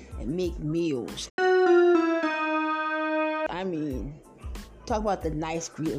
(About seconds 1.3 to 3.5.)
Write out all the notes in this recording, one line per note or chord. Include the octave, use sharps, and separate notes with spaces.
F#4
F4
E4
D#4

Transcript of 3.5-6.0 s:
I mean, talk about the nice grill.